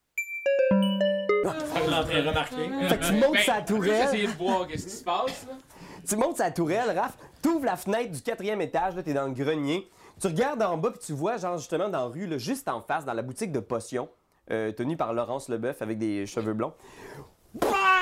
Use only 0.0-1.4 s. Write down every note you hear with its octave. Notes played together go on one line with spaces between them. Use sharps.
D7
C#5
C5
G3
F#7
D5
G#4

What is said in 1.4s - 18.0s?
Faire l'entrée remarquée. Fait que tu montes Ben, sa Juste tourelle, essayer de voir qu'est-ce qui se passe. Là. tu montes sa tourelle, Raph, t'ouvres la fenêtre du quatrième étage, là, t'es dans le grenier, tu regardes en bas, puis tu vois, genre, justement, dans la rue, là, juste en face, dans la boutique de potions, euh, tenue par Laurence Leboeuf avec des cheveux blonds. Bang!